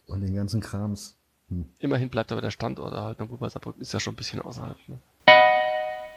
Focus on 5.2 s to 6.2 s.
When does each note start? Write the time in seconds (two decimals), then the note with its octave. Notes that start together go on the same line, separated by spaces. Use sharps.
5.28 D#5 F#5 B5